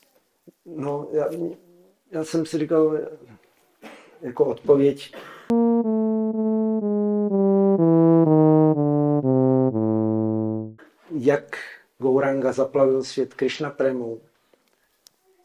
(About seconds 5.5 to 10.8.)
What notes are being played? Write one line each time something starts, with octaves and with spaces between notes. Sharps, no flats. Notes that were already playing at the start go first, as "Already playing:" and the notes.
Already playing: A#3
A3
A3
G#3
G3
E3
D#3
D3
C3
A2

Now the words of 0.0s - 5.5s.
no, já, já jsem si říkal, jako odpověď,